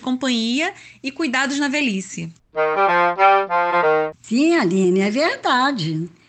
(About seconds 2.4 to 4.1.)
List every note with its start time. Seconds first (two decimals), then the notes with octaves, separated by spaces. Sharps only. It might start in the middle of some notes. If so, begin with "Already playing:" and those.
2.55 D#3
2.76 G3
2.87 F3
3.18 G3
3.50 F3
3.72 F3
3.82 D#3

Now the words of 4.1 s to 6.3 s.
Sim, Aline, é verdade.